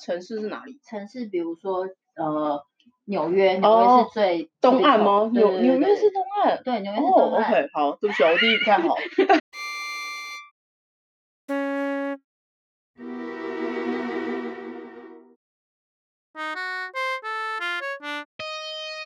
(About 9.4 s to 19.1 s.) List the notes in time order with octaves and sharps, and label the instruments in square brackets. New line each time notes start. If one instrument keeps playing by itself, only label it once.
[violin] D6 C7
[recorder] C#4
[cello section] B3 E4 F#4 G4 A#4
[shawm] D#4
F#4
C5
A4
F4
C#5
D4
[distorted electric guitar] D#5